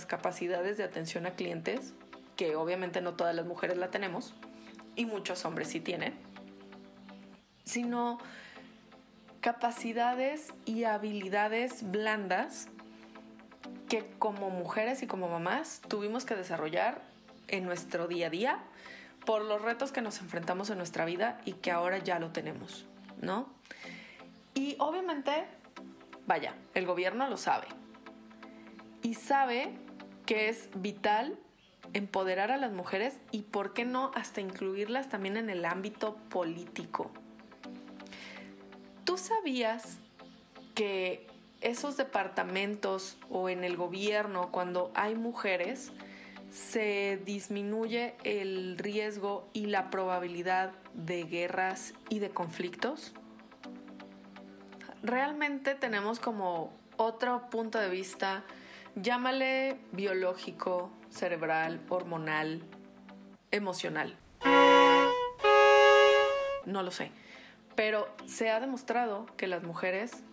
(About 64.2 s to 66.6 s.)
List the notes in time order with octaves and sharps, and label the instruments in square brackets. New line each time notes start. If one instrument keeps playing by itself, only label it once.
[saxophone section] F3 C#4 [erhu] B4
[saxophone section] G#4 [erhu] C#5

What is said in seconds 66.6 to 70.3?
no lo sé. Pero se ha demostrado que las mujeres